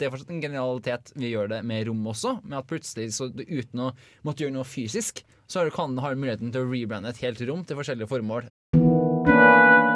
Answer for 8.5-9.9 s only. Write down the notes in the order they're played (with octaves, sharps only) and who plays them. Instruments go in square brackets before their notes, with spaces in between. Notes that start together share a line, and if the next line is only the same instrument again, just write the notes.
[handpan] D#3 E3 B3
[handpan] A#3 C#4 D4 [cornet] B4